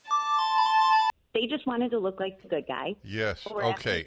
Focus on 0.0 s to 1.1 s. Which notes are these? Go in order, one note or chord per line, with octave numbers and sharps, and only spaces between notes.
A5 D6
C6
B5
C6
C6
B5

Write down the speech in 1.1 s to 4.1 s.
They just wanted to look like the good guy. Yes. Okay.